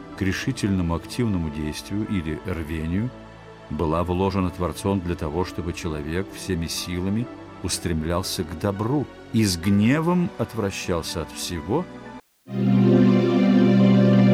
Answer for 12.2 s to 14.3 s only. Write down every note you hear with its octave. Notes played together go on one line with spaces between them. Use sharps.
B2 G3 C4 F4 D#5
D5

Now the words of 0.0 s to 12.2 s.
к решительному активному действию или рвению была вложена Творцом для того, чтобы человек всеми силами устремлялся к добру и с гневом отвращался от всего,